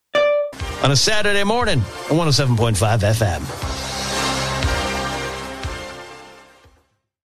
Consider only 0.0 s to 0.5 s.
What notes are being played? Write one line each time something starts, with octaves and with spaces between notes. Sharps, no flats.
D5